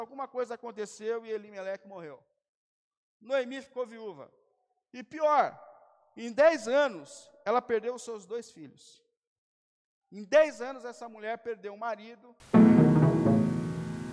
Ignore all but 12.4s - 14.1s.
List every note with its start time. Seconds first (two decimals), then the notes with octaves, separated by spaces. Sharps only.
12.53 E2 B2 F#3 G#3 A3
12.78 D#3 F#3
12.95 D#3
13.02 C#3 E3
13.25 A2 C#3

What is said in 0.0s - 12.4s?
alguma coisa aconteceu e Elimeleque morreu. Noemi ficou viúva. E pior, em dez anos, ela perdeu os seus dois filhos. Em 10 anos, essa mulher perdeu o marido